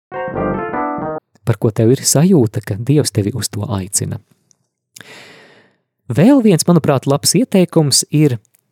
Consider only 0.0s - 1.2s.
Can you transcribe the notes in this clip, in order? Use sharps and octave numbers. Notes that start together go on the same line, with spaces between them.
F#4 C5 A#5
G1 D#3 F3 G4 F5
F4 A4
B3 D4 E4
D#3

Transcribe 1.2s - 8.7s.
par ko tev ir sajūta, ka Dievs tevi uz to aicina. Vēl viens, manuprāt, labs ieteikums ir